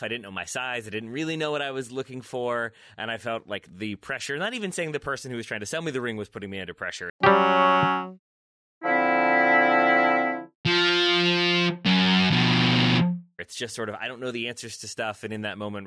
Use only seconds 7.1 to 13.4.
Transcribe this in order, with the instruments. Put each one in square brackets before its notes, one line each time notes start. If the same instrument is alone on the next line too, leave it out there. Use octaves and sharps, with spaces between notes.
[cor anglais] F#3 [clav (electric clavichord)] G3 G4 [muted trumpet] C#4
[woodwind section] D3 F3 C4 E4
[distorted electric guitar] F3
F#2
B2 F3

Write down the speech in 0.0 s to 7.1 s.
I didn't know my size. I didn't really know what I was looking for, and I felt like the pressure. Not even saying the person who was trying to sell me the ring was putting me under pressure.